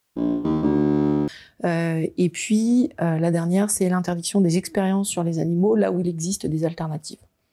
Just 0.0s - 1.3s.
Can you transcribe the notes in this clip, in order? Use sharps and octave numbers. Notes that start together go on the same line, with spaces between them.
A#1
D#2
D2